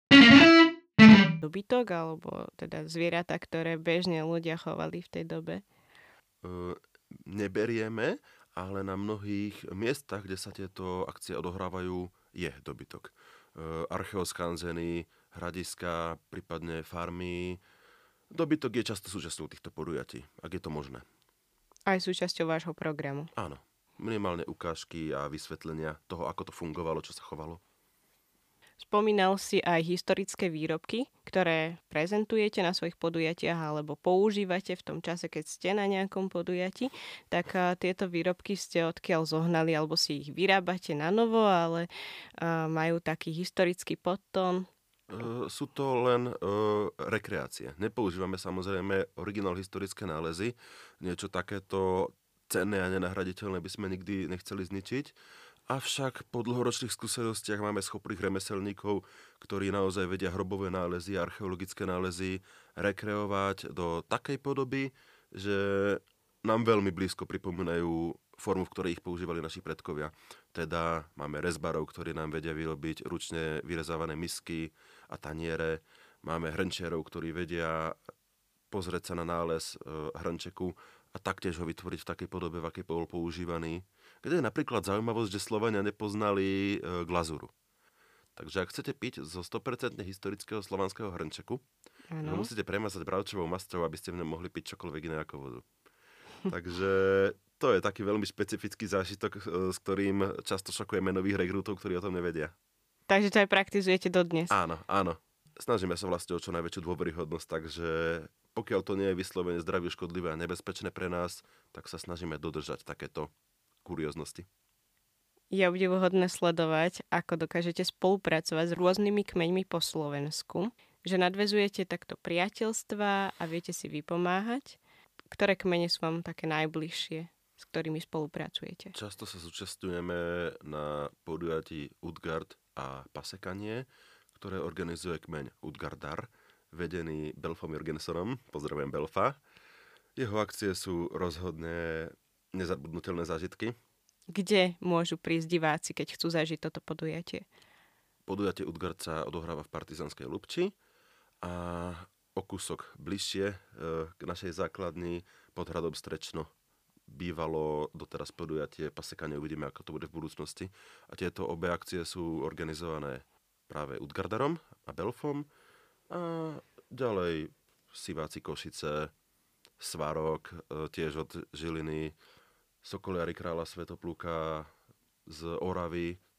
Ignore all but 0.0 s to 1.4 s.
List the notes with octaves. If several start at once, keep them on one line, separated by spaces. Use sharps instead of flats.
C#4
A#3
C#4
D4
E4
A3
A3
G3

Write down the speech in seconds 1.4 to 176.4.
dobytok, alebo teda zvieratá, ktoré bežne ľudia chovali v tej dobe? E, neberieme, ale na mnohých miestach, kde sa tieto akcie odohrávajú, je dobytok. E, archeoskanzeny, hradiska, prípadne farmy. Dobytok je často súčasťou týchto podujatí, ak je to možné. Aj súčasťou vášho programu. Áno. Minimálne ukážky a vysvetlenia toho, ako to fungovalo, čo sa chovalo. Spomínal si aj historické výrobky, ktoré prezentujete na svojich podujatiach alebo používate v tom čase, keď ste na nejakom podujati. Tak tieto výrobky ste odkiaľ zohnali alebo si ich vyrábate na novo, ale majú taký historický podtón. sú to len uh, rekreácie. Nepoužívame samozrejme originál historické nálezy. Niečo takéto cenné a nenahraditeľné by sme nikdy nechceli zničiť. Avšak po dlhoročných skúsenostiach máme schopných remeselníkov, ktorí naozaj vedia hrobové nálezy, archeologické nálezy rekreovať do takej podoby, že nám veľmi blízko pripomínajú formu, v ktorej ich používali naši predkovia. Teda máme rezbarov, ktorí nám vedia vyrobiť ručne vyrezávané misky a taniere. Máme hrnčiarov, ktorí vedia pozrieť sa na nález e, hrnčeku a taktiež ho vytvoriť v takej podobe, v akej bol používaný. Kde je napríklad zaujímavosť, že Slovania nepoznali e, glazúru. Takže ak chcete piť zo 100% historického slovanského hrnčeku, ano. musíte premazať bravčovou masťou, aby ste v ňom mohli piť čokoľvek iné ako vodu. Takže to je taký veľmi špecifický zážitok, e, s ktorým často šokujeme nových rekrútov, ktorí o tom nevedia. Takže to aj praktizujete dodnes. Áno, áno. Snažíme sa vlastne o čo najväčšiu dôveryhodnosť, takže pokiaľ to nie je vyslovene zdraviu škodlivé a nebezpečné pre nás, tak sa snažíme dodržať takéto kurioznosti. Je obdivuhodné sledovať, ako dokážete spolupracovať s rôznymi kmeňmi po Slovensku, že nadvezujete takto priateľstva a viete si vypomáhať. Ktoré kmene sú vám také najbližšie? s ktorými spolupracujete? Často sa zúčastňujeme na podujatí Utgard a Pasekanie, ktoré organizuje kmeň Utgardar, vedený Belfom Jorgensonom. Pozdravujem Belfa. Jeho akcie sú rozhodne nezabudnutelné zážitky. Kde môžu prísť diváci, keď chcú zažiť toto podujatie? Podujatie Utgard sa odohráva v Partizanskej Lubči a o kúsok bližšie e, k našej základni pod hradom Strečno bývalo doteraz podujatie pasekanie, uvidíme, ako to bude v budúcnosti. A tieto obe akcie sú organizované práve Utgardarom a Belfom a ďalej Siváci Košice, Svarok, e, tiež od Žiliny, Sokoliari kráľa Svetopluka, z Oravy.